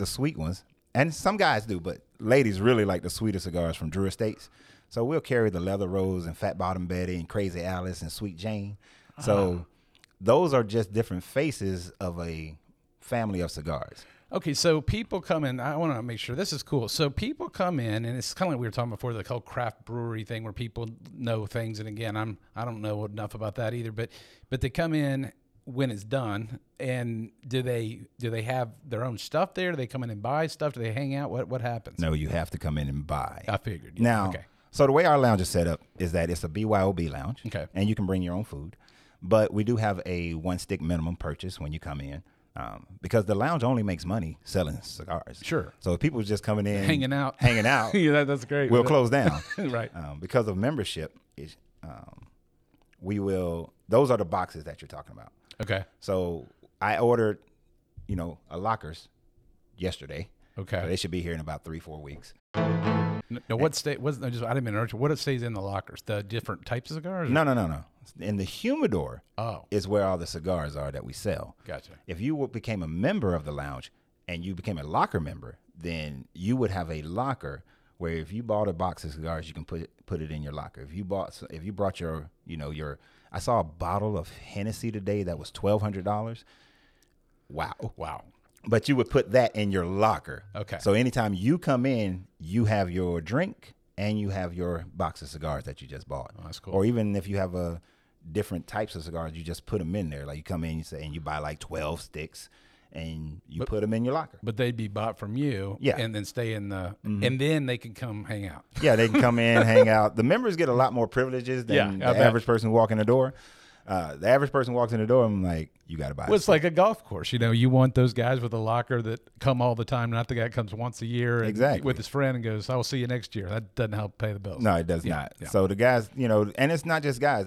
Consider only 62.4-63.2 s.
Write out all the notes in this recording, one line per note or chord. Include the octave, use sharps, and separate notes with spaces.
G#2 E3 A3
G#2 E3 A3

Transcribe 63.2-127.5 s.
Now, what state? No, just I didn't mean to. What it stays in the lockers? The different types of cigars? No, no, no, no. In the humidor Oh, is where all the cigars are that we sell. gotcha. If you became a member of the lounge and you became a locker member, then you would have a locker where if you bought a box of cigars, you can put it, put it in your locker. If you bought, if you brought your, you know, your, I saw a bottle of Hennessy today that was twelve hundred dollars. Wow. Wow. But you would put that in your locker. Okay. So anytime you come in, you have your drink and you have your box of cigars that you just bought. Oh, that's cool. Or even if you have a different types of cigars, you just put them in there. Like you come in, you say, and you buy like twelve sticks, and you put them in your locker. But they'd be bought from you, Yeah. Mm-hmm. and then stay in the, and then they can come hang out. Yeah, they can come in, hang out. The members get a lot more privileges than Yeah, the bet. average person walking the door. Uh, the average person walks in the door, and I'm like, you got to buy. Well, it's like a golf course. You know, you want those guys with a locker that come all the time, not the guy that comes once a year and Exactly. with his friend and goes, "I will see you next year." That doesn't help pay the bills. No, it does Yeah, not. yeah. So the guys, you know, and it's not just guys.